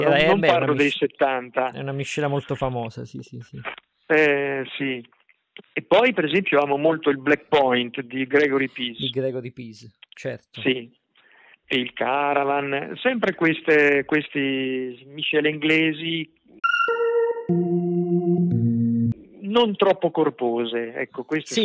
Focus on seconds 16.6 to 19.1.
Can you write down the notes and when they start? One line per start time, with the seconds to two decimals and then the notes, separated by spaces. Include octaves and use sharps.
16.64 F6
16.88 A#4
17.49 F3
18.51 A#2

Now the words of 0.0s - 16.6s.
Non, non parlo dei mis- 70. È una miscela molto famosa, sì, sì, sì. Eh, sì. E poi, per esempio, amo molto il Black Point di Gregory Pease. Di Gregory Pease, certo. Sì, e il Caravan, sempre queste, questi miscele inglesi